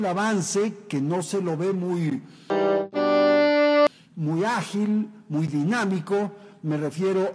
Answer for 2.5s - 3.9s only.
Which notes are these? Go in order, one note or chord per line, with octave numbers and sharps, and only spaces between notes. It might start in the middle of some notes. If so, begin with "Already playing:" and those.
Already playing: G#2 E3 G3
B2 G3 D4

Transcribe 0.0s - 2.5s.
avance que no se lo ve muy,